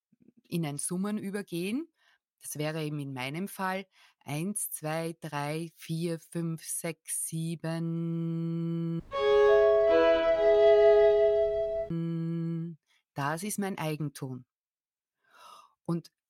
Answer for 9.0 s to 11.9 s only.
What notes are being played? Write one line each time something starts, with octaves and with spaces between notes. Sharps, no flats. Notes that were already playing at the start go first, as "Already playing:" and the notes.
G#4 C#5
E5
E4 B4
G#4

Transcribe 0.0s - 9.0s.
in ein Summen übergehen. Das wäre eben in meinem Fall eins, zwei, drei, vier, fünf, sechs, sieben.